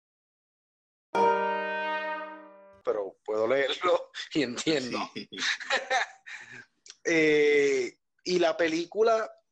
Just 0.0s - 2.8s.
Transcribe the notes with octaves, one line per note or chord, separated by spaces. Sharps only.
G3 D#4 A#4 D5